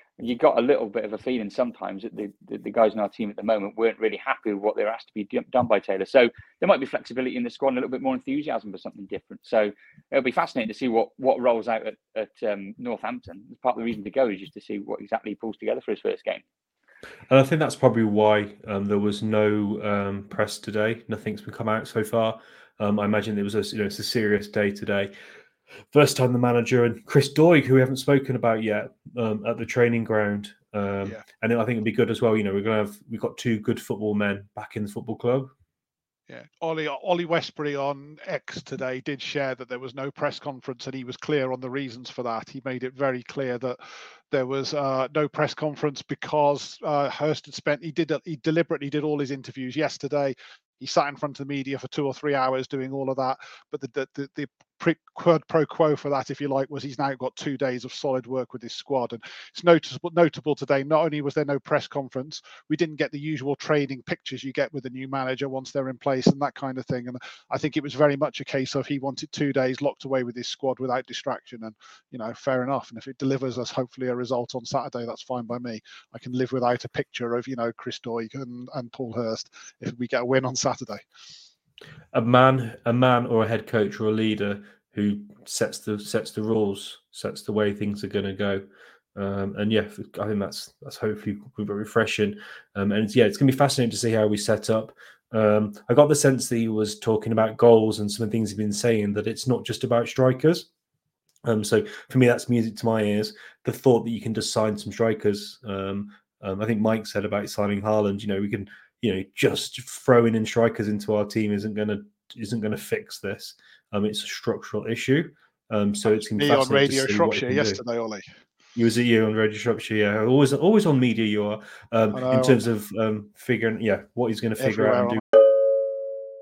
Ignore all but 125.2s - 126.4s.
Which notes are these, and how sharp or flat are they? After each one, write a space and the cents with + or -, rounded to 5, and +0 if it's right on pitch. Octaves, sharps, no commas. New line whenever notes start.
A4 +20 C#5 -20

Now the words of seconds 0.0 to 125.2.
you got a little bit of a feeling sometimes that the, the, the, guys in our team at the moment weren't really happy with what they were asked to be done by Taylor. So there might be flexibility in the squad and a little bit more enthusiasm for something different. So it'll be fascinating to see what what rolls out at, at um, Northampton. Part of the reason to go is just to see what exactly he pulls together for his first game. And I think that's probably why um, there was no um, press today. Nothing's been come out so far. Um, I imagine it was a you know it's a serious day today. First time the manager and Chris Doig, who we haven't spoken about yet, um, at the training ground. Um, yeah. And I think it'd be good as well. You know, we're gonna have we've got two good football men back in the football club. Yeah, Ollie Ollie Westbury on X today did share that there was no press conference, and he was clear on the reasons for that. He made it very clear that there was uh, no press conference because uh, Hurst had spent he did he deliberately did all his interviews yesterday he sat in front of the media for two or three hours doing all of that. But the the, the, quid pro quo for that, if you like, was he's now got two days of solid work with his squad, and it's noticeable notable today. Not only was there no press conference, we didn't get the usual training pictures you get with a new manager once they're in place and that kind of thing. And I think it was very much a case of he wanted two days locked away with his squad without distraction, and you know, fair enough. And if it delivers us hopefully a result on Saturday, that's fine by me. I can live without a picture of you know Chris Doig and, and Paul Hurst if we get a win on Saturday. A man, a man, or a head coach or a leader who sets the sets the rules, sets the way things are going to go. Um, and yeah, I think that's that's hopefully refreshing. Um, and yeah, it's going to be fascinating to see how we set up. Um, I got the sense that he was talking about goals and some of the things he's been saying that it's not just about strikers. Um, so for me, that's music to my ears. The thought that you can just sign some strikers. Um, um, I think Mike said about signing Haaland. You know, we can you know just throwing in strikers into our team isn't going to isn't going to fix this. Um, it's a structural issue. Um, so it's me on Radio Shropshire yesterday, Ollie. You was at you on Radio Shropshire, yeah. Always, always on media. You are um, in terms of um, figuring, yeah, what he's going to figure out and do